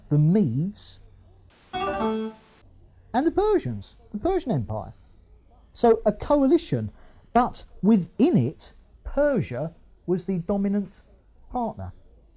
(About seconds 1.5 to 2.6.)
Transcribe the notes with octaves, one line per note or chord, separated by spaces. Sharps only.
F#4
G4
D4
G4
A3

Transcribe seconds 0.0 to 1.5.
the Medes,